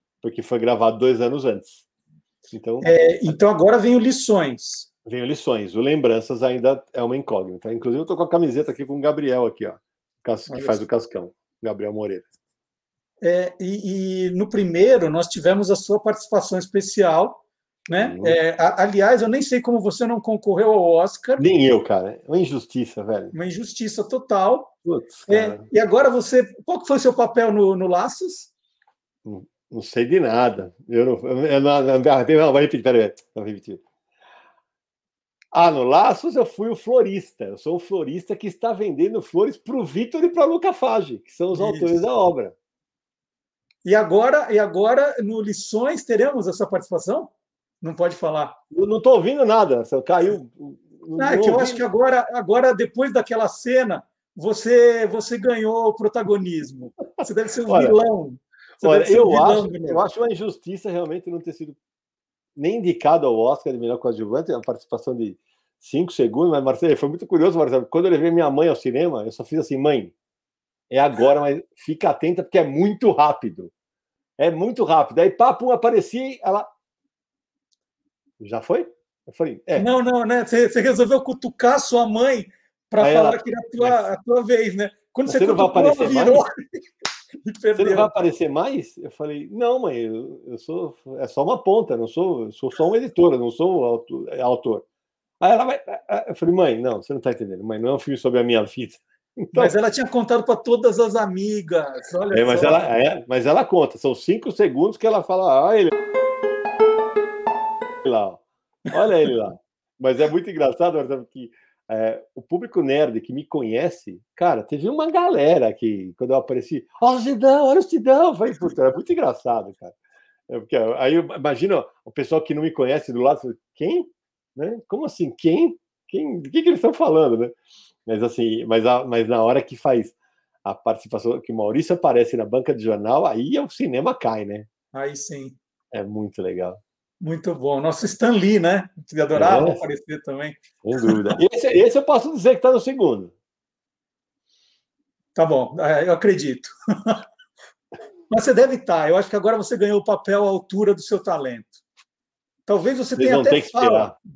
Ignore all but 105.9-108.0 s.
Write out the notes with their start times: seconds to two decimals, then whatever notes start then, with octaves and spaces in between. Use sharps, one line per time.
105.92 G#4
106.14 C5
106.43 G#4
106.65 G#5
106.80 A4
106.98 D5
107.16 G#4
107.47 A5
107.81 B4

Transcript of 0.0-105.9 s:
porque foi gravado dois anos antes. Então, é, então agora vem o Lições. Vem o Lições. O Lembranças ainda é uma incógnita. Inclusive, eu estou com a camiseta aqui com o Gabriel, aqui, ó, que faz o Cascão, Gabriel Moreira. É, e, e, no primeiro, nós tivemos a sua participação especial. Né? Uhum. É, a, aliás, eu nem sei como você não concorreu ao Oscar. Nem eu, cara. É uma injustiça, velho. Uma injustiça total. Putz, é, e agora você. Qual que foi o seu papel no, no Laços? Não sei de nada. Eu não. Eu não, não, não, vai repetir, peraí. Repetir. Ah, no Laços eu fui o florista. Eu sou o florista que está vendendo flores para o Vitor e para a Luca Fage, que são os Isso. autores da obra. E agora, e agora, no Lições, teremos essa participação? Não pode falar. Eu não estou ouvindo nada, caiu. Não, é que eu acho que agora, agora, depois daquela cena, você, você ganhou o protagonismo. Você deve ser um Olha, vilão. Olha, eu acho, eu acho uma injustiça realmente não ter sido nem indicado ao Oscar de melhor coadjuvante, a participação de cinco segundos, mas Marcelo, foi muito curioso, Marcelo. Quando eu levei minha mãe ao cinema, eu só fiz assim, mãe, é agora, mas fica atenta porque é muito rápido. É muito rápido. Aí, papo, apareci, ela. Já foi? Eu falei, é. Não, não, né? Você, você resolveu cutucar sua mãe para falar ela... que era a tua, a tua vez, né? Quando você, você não vai aparecer virou... mais? Você não vai aparecer mais? Eu falei, não, mãe, eu, eu, sou. É só uma ponta, não sou, sou só um editor, não sou autor. É autor. Aí ela vai. Eu falei, mãe, não, você não está entendendo. Mãe, não é um filme sobre a minha vida. Então, mas ela tinha contado para todas as amigas. é, mas, ela, é, mas ela conta, são cinco segundos que ela fala, ah, ele